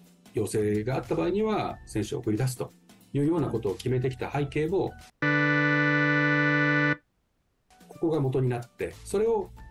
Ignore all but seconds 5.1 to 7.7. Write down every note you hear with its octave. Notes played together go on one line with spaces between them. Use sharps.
D3 D4 B4